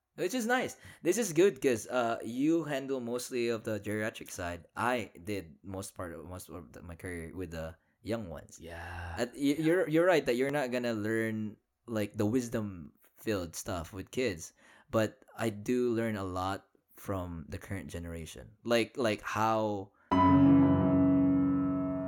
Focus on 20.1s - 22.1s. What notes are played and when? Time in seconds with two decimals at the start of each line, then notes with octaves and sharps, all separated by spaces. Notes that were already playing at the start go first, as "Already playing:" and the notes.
20.11 F#2 B5
20.29 C#3
20.46 E3
20.62 F#2
20.80 F#2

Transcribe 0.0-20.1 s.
Which is nice. This is good because uh, you handle mostly of the geriatric side. I did most part of most of the, my career with the young ones. Yeah. At, y- you're you're right that you're not gonna learn like the wisdom filled stuff with kids, but I do learn a lot from the current generation. Like like how